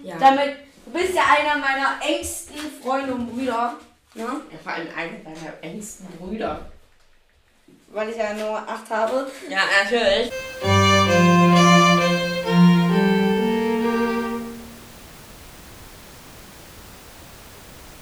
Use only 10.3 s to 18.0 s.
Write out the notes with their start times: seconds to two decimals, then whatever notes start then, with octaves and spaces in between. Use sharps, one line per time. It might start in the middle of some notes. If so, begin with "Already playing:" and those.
Already playing: C5
10.62 G2 G3 D5
11.08 F3 F4 C5
11.54 D5
11.99 C5
12.45 F3 F4 A#4
12.90 G3 G4 A4
13.36 A#3 A#4
13.81 G4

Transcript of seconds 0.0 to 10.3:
Ja. Damit, du bist ja einer meiner engsten Freunde und Brüder. Ne? Ja, vor allem einer deiner engsten Brüder. Weil ich ja nur acht habe. Ja, natürlich.